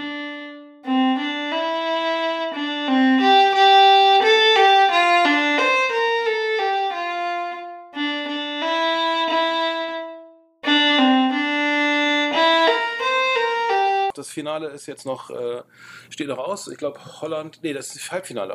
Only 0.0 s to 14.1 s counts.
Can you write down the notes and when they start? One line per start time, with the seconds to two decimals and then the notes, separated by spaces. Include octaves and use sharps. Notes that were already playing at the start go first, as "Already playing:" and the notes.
Already playing: D4
0.85 C4
1.19 D4
1.52 E4
2.54 D4
2.87 C4
3.21 G4
3.55 G4
4.22 A4
4.56 G4
4.91 F4
5.25 D4
5.58 C5
5.92 A#4
6.26 A4
6.59 G4
6.93 F4
7.94 D4
8.28 D4
8.62 E4
9.30 E4
10.65 D4
10.98 C4
11.33 D4
12.33 E4
12.67 A#4
13.02 C5
13.35 A#4
13.69 G4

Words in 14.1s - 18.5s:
Das Finale ist jetzt noch, äh, steht noch aus. Ich glaube, Holland, nee, das ist das Halbfinale.